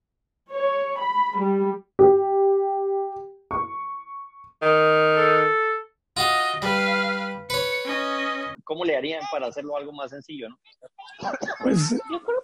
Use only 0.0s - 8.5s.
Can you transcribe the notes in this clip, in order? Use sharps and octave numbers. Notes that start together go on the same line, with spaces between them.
C#5
B5
G3
G4
C#6
D#3
A4
F4 F#4 D#5 F5
G3 B4 F5
B4 C#5 C#7
C#4 D#5